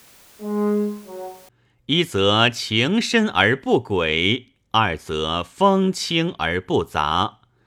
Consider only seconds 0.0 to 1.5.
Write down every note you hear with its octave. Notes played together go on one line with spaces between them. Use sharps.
G#3
F#3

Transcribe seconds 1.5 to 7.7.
一则情深而不诡，二则风轻而不杂，